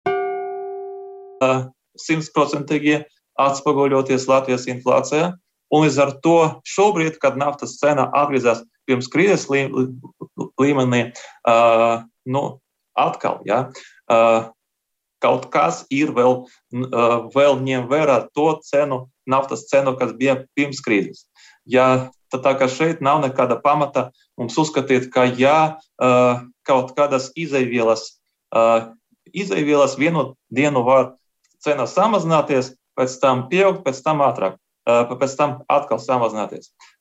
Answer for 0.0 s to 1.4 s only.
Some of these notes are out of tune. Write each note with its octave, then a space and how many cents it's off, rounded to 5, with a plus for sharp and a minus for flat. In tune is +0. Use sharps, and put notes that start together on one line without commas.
G4 +0 F#5 -40